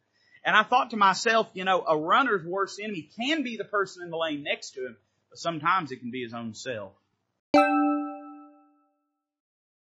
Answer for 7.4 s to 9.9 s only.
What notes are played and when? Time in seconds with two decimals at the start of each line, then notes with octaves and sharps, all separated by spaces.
7.54 D4 G5 E6